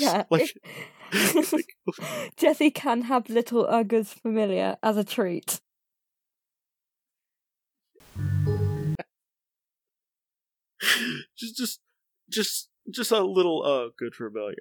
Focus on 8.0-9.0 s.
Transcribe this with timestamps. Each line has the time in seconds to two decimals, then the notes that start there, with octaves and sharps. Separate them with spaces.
8.16 G2 D3
8.46 G2 D3 G#4
8.76 D#3